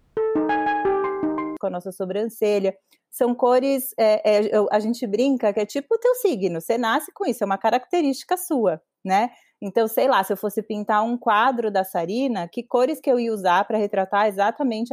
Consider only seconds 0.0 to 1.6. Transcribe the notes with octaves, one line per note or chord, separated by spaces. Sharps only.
A4
D#4
G#5
G#5
G4
C6
D#4
C6